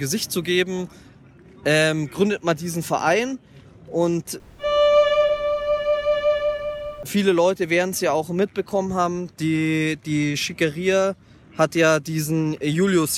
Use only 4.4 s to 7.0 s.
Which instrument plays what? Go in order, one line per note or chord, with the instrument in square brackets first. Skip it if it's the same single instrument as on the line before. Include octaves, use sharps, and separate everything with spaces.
[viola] D5
D5